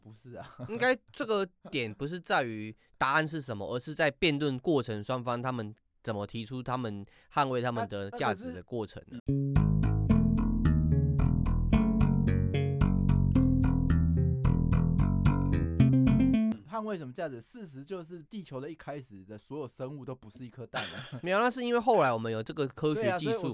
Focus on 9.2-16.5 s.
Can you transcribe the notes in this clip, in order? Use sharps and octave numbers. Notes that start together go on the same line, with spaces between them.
C#3
G#1
G#1
E1 A3
E1
D#2
C#3
E1
E1
F#1 A3
F#1
F#2
C#3
F#1
F#1
E1 C4
E1
E2
C3
E1
E1
F#1
F#1
E2
C3 A3
C4
F#1 A3
C4
A3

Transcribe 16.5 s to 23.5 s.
嗯捍卫什么价值？事实就是地球的一开始的所有生物都不是一颗蛋啊。没有，那是因为后来我们有这个科学技术嘛。